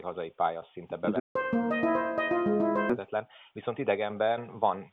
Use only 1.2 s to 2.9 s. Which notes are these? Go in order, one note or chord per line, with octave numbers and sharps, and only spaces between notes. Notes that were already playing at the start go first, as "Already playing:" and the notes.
C5
A#3
D#5
E4
C5
D#5
F4
G#3
E4
C5